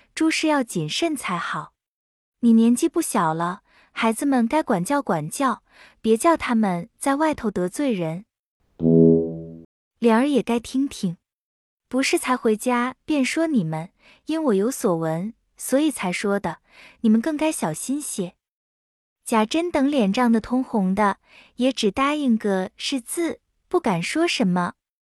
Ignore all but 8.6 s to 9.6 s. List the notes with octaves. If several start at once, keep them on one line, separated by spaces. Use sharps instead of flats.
E2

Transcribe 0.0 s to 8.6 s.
诸事要谨慎才好。你年纪不小了，孩子们该管教管教，别叫他们在外头得罪人。